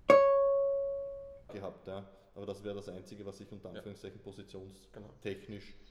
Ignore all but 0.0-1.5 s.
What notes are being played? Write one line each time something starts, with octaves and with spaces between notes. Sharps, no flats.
C#5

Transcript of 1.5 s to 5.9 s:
gehabt. Ja. Aber das wäre das Einzige, was sich unter Anführungszeichen positionstechnisch